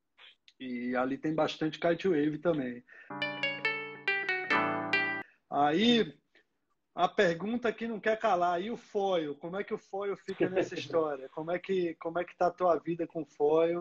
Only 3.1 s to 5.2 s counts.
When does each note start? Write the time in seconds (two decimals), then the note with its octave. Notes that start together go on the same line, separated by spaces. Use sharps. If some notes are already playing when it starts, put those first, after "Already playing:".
Already playing: C#3 G3 D4
3.22 D5
3.43 C#5
3.65 A4
4.08 G4
4.29 F#4
4.50 A2 E3 G3 B3 D4 A4
4.93 G4